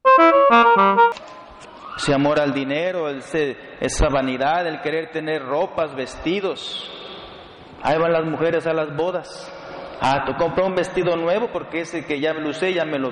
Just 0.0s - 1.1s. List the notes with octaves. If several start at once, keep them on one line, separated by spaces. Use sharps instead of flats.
C5
E4
C#5
A#3
A#4
G3
A#4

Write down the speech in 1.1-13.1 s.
Ese amor al dinero, ese, esa vanidad, el querer tener ropas, vestidos. Ahí van las mujeres a las bodas. Ah, tú compré un vestido nuevo porque ese que ya lo usé ya me lo